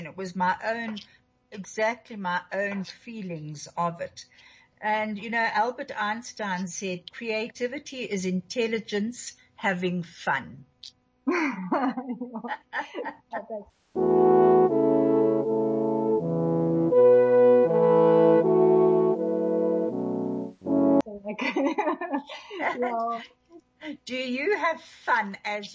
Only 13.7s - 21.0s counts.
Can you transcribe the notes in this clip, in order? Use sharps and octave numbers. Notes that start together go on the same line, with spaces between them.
E2 E3 A3 F#4
C#3 A3 C#4 E4 A4
C#3 A3 E4 A4
E2 C#3 E3
B2 B3 F#4 B4
E3 A3 E4 B4
E3 A3 F#4
F#3 A3 E4 B4
B2 F#3 A3 C#4
F#2 C#3 A3 C#4 E4